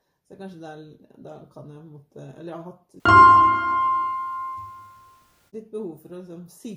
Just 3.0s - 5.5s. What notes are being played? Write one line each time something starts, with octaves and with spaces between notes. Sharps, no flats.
C6 F6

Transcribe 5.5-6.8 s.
litt behov for å liksom, si